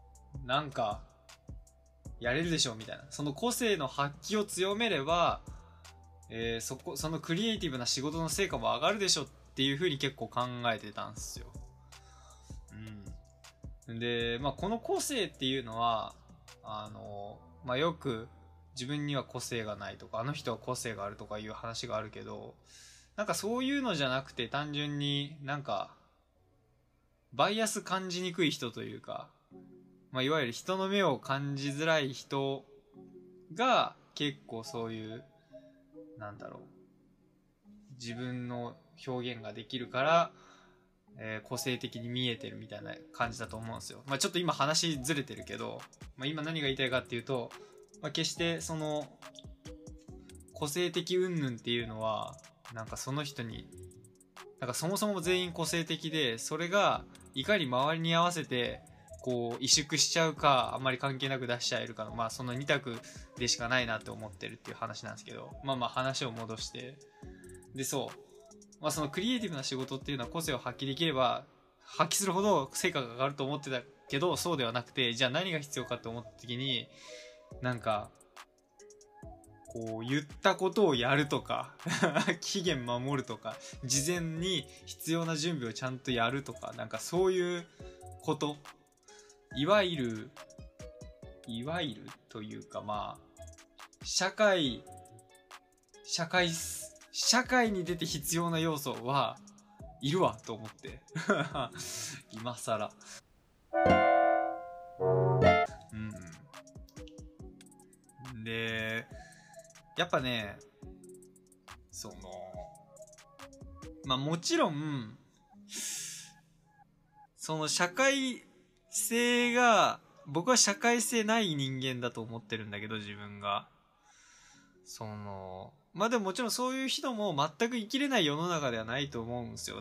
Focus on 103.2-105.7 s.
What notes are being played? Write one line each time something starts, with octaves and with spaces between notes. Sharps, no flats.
E4 D5 F#5
C5 F5
F#2 C3
A4 D#5 F5